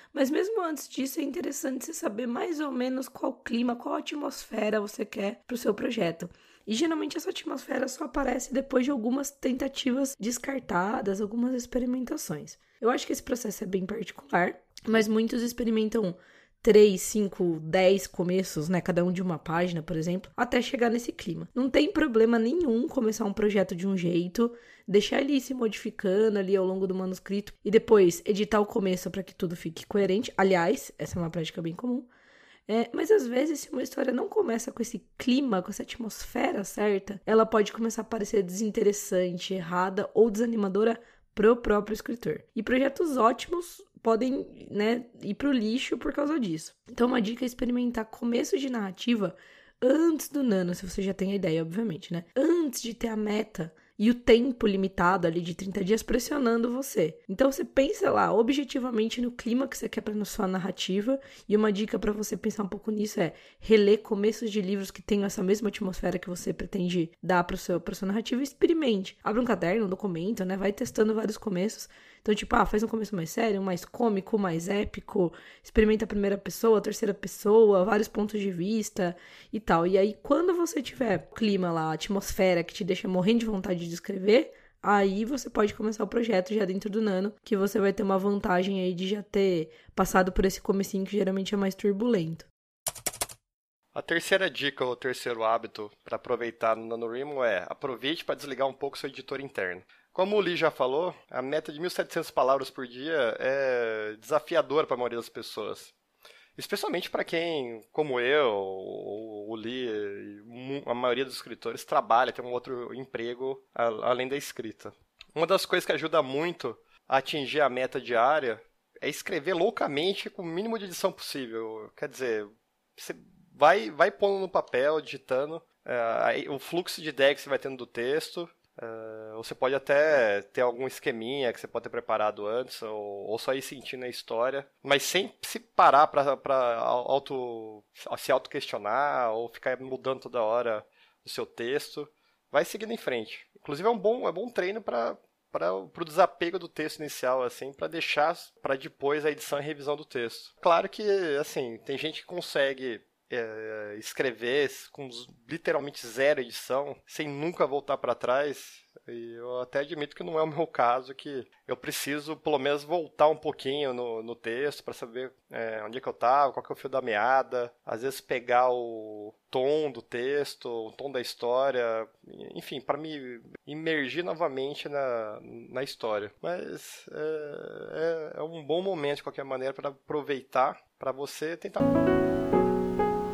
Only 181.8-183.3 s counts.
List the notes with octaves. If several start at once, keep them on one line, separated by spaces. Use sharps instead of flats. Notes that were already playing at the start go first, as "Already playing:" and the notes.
Already playing: A2 E3 B3 C#4
E4
F#4
B2 F#3 G#4
G#4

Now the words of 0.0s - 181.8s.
Mas mesmo antes disso, é interessante você saber mais ou menos qual clima, qual atmosfera você quer para o seu projeto. E geralmente essa atmosfera só aparece depois de algumas tentativas descartadas, algumas experimentações. Eu acho que esse processo é bem particular, mas muitos experimentam 3, 5, 10 começos, né? Cada um de uma página, por exemplo, até chegar nesse clima. Não tem problema nenhum começar um projeto de um jeito, deixar ele ir se modificando ali ao longo do manuscrito e depois editar o começo para que tudo fique coerente. Aliás, essa é uma prática bem comum. É, mas às vezes, se uma história não começa com esse clima, com essa atmosfera certa, ela pode começar a parecer desinteressante, errada ou desanimadora pro próprio escritor. E projetos ótimos podem, né, ir pro lixo por causa disso. Então, uma dica é experimentar começo de narrativa antes do nano, se você já tem a ideia, obviamente, né? Antes de ter a meta e o tempo limitado ali de 30 dias pressionando você. Então você pensa lá objetivamente no clima que você quer para sua narrativa e uma dica para você pensar um pouco nisso é reler começos de livros que tenham essa mesma atmosfera que você pretende dar para seu para sua narrativa, experimente. Abre um caderno, um documento, né? Vai testando vários começos. Então, tipo, ah, faz um começo mais sério, mais cômico, mais épico, experimenta a primeira pessoa, a terceira pessoa, vários pontos de vista e tal. E aí, quando você tiver clima lá, atmosfera que te deixa morrendo de vontade de escrever, aí você pode começar o projeto já dentro do Nano, que você vai ter uma vantagem aí de já ter passado por esse comecinho que geralmente é mais turbulento. A terceira dica ou terceiro hábito para aproveitar no NaNoWriMo é aproveite para desligar um pouco seu editor interno. Como o Lee já falou, a meta de 1.700 palavras por dia é desafiadora para a maioria das pessoas. Especialmente para quem, como eu, o Lee, a maioria dos escritores trabalha, tem um outro emprego além da escrita. Uma das coisas que ajuda muito a atingir a meta diária é escrever loucamente com o mínimo de edição possível. Quer dizer, você vai, vai pondo no papel, digitando, é, o fluxo de ideia que você vai tendo do texto. É, você pode até ter algum esqueminha que você pode ter preparado antes, ou, ou só ir sentindo a história, mas sem se parar para auto, se auto-questionar ou ficar mudando toda hora o seu texto. Vai seguindo em frente. Inclusive é um bom, é bom treino para para o desapego do texto inicial, assim, para deixar para depois a edição e revisão do texto. Claro que, assim, tem gente que consegue é, escrever com literalmente zero edição, sem nunca voltar para trás. E eu até admito que não é o meu caso, que eu preciso pelo menos voltar um pouquinho no, no texto para saber é, onde é que eu estava, qual que é o fio da meada, às vezes pegar o tom do texto, o tom da história, enfim, para me imergir novamente na, na história. Mas é, é, é um bom momento, de qualquer maneira, para aproveitar para você tentar